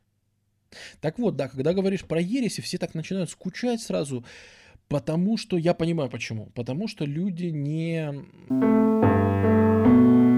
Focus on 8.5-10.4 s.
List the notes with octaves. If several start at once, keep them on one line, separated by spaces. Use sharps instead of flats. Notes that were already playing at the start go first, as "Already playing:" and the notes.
Already playing: C3
A3
G2
A3
B2